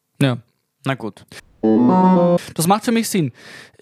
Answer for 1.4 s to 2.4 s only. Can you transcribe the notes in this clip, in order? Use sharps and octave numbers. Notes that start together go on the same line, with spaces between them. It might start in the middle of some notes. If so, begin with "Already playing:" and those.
A2
B2
F#3
F#3
F3